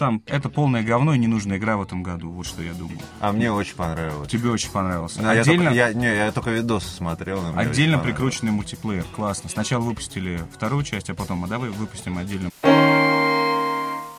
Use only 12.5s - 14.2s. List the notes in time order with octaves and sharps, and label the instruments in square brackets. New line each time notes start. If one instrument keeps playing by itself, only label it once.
[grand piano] D#3 C#4 [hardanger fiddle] A#3 C6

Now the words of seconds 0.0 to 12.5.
там? Это полное говно и ненужная игра в этом году, вот что я думаю. А мне очень понравилось. Тебе очень понравился. Ну, я Отдельно... только- я, не, я только видосы смотрел. но Отдельно понравилось. прикрученный мультиплеер. Классно. Сначала выпустили вторую часть, а потом, а давай выпустим отдельно